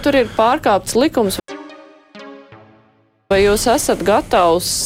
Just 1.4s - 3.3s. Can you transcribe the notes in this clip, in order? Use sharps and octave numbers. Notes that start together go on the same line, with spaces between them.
D4 D#4 G4 C#5
D#5
G#3 C#4
A2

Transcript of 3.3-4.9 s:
vai jūs esat gatavs